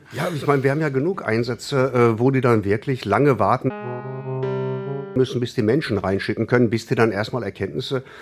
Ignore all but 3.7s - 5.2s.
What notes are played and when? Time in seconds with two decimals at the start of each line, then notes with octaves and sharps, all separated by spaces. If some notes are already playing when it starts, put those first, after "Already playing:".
Already playing: G#3
3.81 B2
4.02 C3
4.22 C3
4.43 G3
4.84 C#3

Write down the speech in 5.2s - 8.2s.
müssen, bis die Menschen reinschicken können, bis die dann erstmal Erkenntnisse